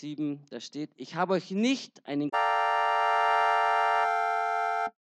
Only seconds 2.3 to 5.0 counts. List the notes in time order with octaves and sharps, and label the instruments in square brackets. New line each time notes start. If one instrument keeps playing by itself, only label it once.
[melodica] A4 F5 G5 [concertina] D5 A#5